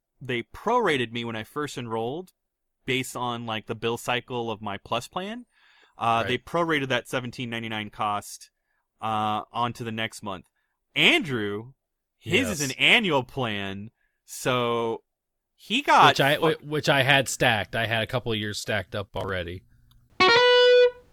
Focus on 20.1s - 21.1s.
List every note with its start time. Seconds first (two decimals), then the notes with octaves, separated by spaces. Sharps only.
20.21 F#4
20.29 A#4
20.37 B4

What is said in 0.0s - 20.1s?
they prorated me when I first enrolled based on like the bill cycle of my plus plan. Uh, Right. they prorated that seventeen ninety nine cost uh, onto the next month. Andrew, his is an annual plan, so he got which I fu- which I had stacked. I had a couple of years stacked up already.